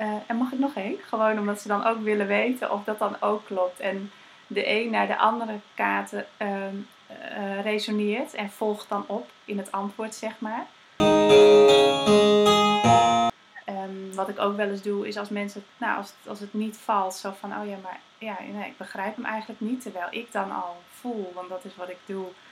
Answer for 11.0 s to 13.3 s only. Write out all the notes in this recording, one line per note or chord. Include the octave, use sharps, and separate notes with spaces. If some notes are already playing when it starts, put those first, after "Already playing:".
Already playing: D#3 G#3
C#3
C#4
G#3
G#4
A#2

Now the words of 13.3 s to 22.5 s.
Ehm, wat ik ook wel eens doe, is als mensen, nou, als het, als het niet valt, zo van, oh ja, maar ja, nee, ik begrijp hem eigenlijk niet. Terwijl ik dan al voel, want dat is wat ik doe,